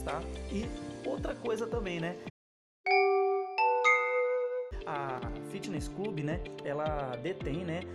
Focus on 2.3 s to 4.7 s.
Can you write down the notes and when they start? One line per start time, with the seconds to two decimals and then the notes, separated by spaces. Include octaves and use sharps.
2.86 G4 F#5 G5
3.58 B4 A5
3.84 D#6 C7 C#7